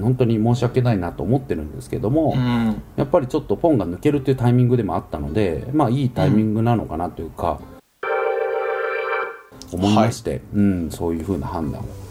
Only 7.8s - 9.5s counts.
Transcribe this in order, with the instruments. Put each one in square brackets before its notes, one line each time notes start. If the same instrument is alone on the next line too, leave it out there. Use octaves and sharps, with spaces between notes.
[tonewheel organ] G4 A4 A#4 C5 D5 G5